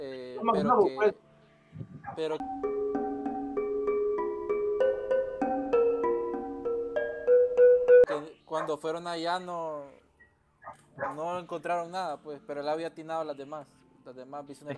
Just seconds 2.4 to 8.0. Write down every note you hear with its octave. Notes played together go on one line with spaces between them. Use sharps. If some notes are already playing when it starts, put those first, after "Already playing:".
Already playing: C#4
G#4
C#4
C#4
G#4
G#4
F4
G#4
C5
C5
C#4
A#4
F4
C#4
A#4
D5
B4
B4
B4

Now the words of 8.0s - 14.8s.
que cuando fueron allá no, no encontraron nada, pues, pero él había atinado las demás, las demás visiones.